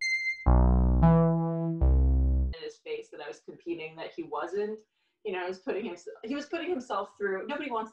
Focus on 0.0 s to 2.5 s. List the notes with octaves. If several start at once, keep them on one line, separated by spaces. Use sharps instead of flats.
C7
B1
E3
C2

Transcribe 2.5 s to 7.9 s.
in his face that I was competing, that he wasn't. You know, I was putting him. He was putting himself through. Nobody wants